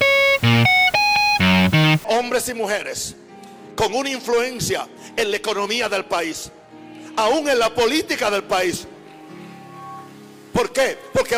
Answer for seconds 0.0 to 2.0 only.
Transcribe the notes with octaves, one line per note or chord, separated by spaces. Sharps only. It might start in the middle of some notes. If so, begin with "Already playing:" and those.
C#5
A#2
F#5
G#5
G#5
F#2
D#3